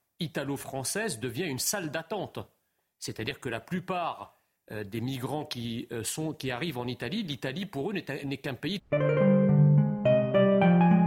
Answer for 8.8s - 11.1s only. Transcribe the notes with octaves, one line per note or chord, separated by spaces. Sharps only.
D3 D5
C5
A#4
G3 C5
D3
G#3
C3 D#5
G3 D5
F3 G5
G#5
G#3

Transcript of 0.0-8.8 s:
italo-française devient une salle d'attente. C'est-à-dire que la plupart euh, des migrants qui, euh, sont, arrivent en Italie, l'Italie pour eux n'est qu'un pays